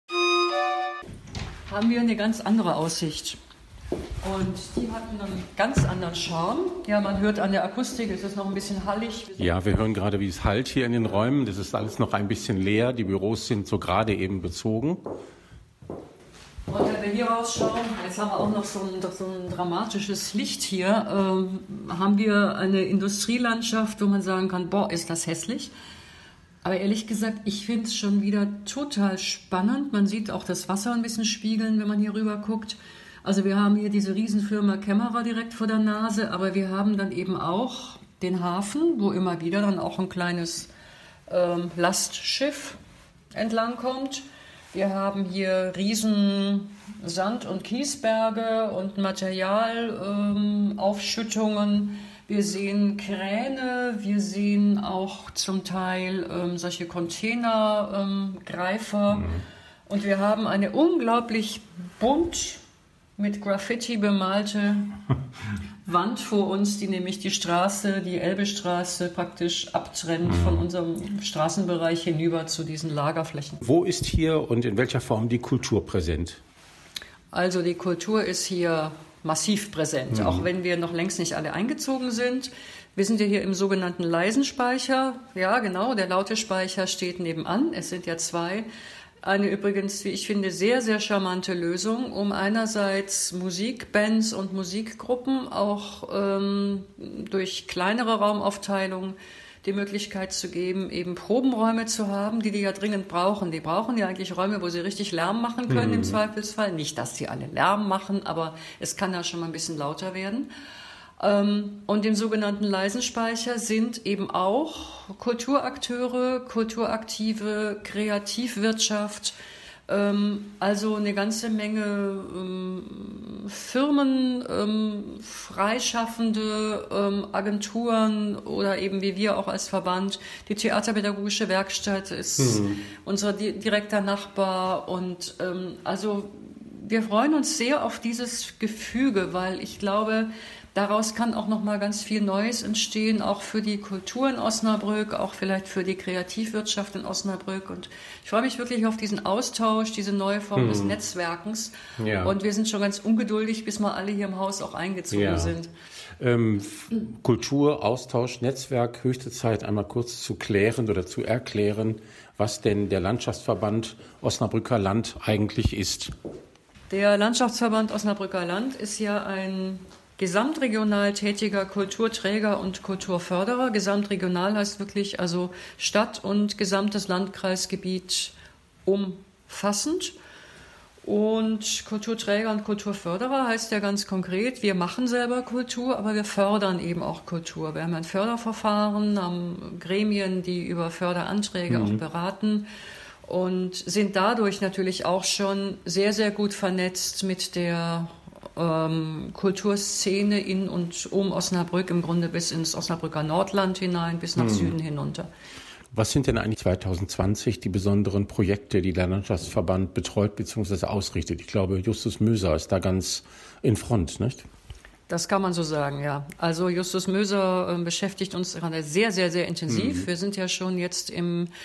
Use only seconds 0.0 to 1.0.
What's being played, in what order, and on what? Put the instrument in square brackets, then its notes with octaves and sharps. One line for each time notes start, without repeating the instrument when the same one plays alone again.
[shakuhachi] F4 [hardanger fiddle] D#6
[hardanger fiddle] D5 [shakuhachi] F#5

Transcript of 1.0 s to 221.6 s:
haben wir eine ganz andere Aussicht. Und die hatten einen ganz anderen Charme. Ja, man hört an der Akustik, es ist noch ein bisschen hallig. Ja, wir hören gerade, wie es halt hier in den Räumen. Das ist alles noch ein bisschen leer. Die Büros sind so gerade eben bezogen. Und wenn wir hier rausschauen, jetzt haben wir auch noch so ein, so ein dramatisches Licht hier, äh, haben wir eine Industrielandschaft, wo man sagen kann, boah, ist das hässlich. Aber ehrlich gesagt, ich finde es schon wieder total spannend. Man sieht auch das Wasser ein bisschen spiegeln, wenn man hier rüber guckt. Also wir haben hier diese Riesenfirma Kämmerer direkt vor der Nase, aber wir haben dann eben auch den Hafen, wo immer wieder dann auch ein kleines ähm, Lastschiff entlangkommt. Wir haben hier riesen Sand- und Kiesberge und Materialaufschüttungen. Ähm, wir sehen Kräne, wir sehen auch zum Teil ähm, solche Containergreifer. Ähm, mhm. Und wir haben eine unglaublich bunt mit Graffiti bemalte Wand vor uns, die nämlich die Straße, die Elbestraße praktisch abtrennt mhm. von unserem Straßenbereich hinüber zu diesen Lagerflächen. Wo ist hier und in welcher Form die Kultur präsent? Also die Kultur ist hier massiv präsent, mhm. auch wenn wir noch längst nicht alle eingezogen sind. Wir sind ja hier im sogenannten leisen Speicher. Ja, genau, der laute Speicher steht nebenan. Es sind ja zwei. Eine übrigens, wie ich finde, sehr, sehr charmante Lösung, um einerseits Musikbands und Musikgruppen auch ähm, durch kleinere Raumaufteilung die Möglichkeit zu geben, eben Probenräume zu haben, die die ja dringend brauchen. Die brauchen ja eigentlich Räume, wo sie richtig Lärm machen können mhm. im Zweifelsfall. Nicht, dass sie alle Lärm machen, aber es kann ja schon mal ein bisschen lauter werden. Ähm, und im sogenannten leisen Speicher sind eben auch Kulturakteure, Kulturaktive, Kreativwirtschaft, ähm, also eine ganze Menge ähm, Firmen, Freischaffende, Agenturen oder eben wie wir auch als Verband. Die Theaterpädagogische Werkstatt ist mhm. unser direkter Nachbar und also wir freuen uns sehr auf dieses Gefüge, weil ich glaube, Daraus kann auch noch mal ganz viel Neues entstehen, auch für die Kultur in Osnabrück, auch vielleicht für die Kreativwirtschaft in Osnabrück. Und ich freue mich wirklich auf diesen Austausch, diese neue Form hm. des Netzwerkens. Ja. Und wir sind schon ganz ungeduldig, bis mal alle hier im Haus auch eingezogen ja. sind. Ähm, Kultur, Austausch, Netzwerk, höchste Zeit, einmal kurz zu klären oder zu erklären, was denn der Landschaftsverband Osnabrücker Land eigentlich ist. Der Landschaftsverband Osnabrücker Land ist ja ein gesamtregional tätiger Kulturträger und Kulturförderer. Gesamtregional heißt wirklich also Stadt und gesamtes Landkreisgebiet umfassend. Und Kulturträger und Kulturförderer heißt ja ganz konkret, wir machen selber Kultur, aber wir fördern eben auch Kultur. Wir haben ein Förderverfahren, haben Gremien, die über Förderanträge mhm. auch beraten und sind dadurch natürlich auch schon sehr, sehr gut vernetzt mit der ähm, Kulturszene in und um Osnabrück, im Grunde bis ins Osnabrücker Nordland hinein, bis nach hm. Süden hinunter. Was sind denn eigentlich 2020 die besonderen Projekte, die der Landschaftsverband betreut bzw. ausrichtet? Ich glaube, Justus Möser ist da ganz in Front, nicht? Das kann man so sagen, ja. Also Justus Möser äh, beschäftigt uns gerade sehr, sehr, sehr intensiv. Mhm. Wir sind ja schon jetzt im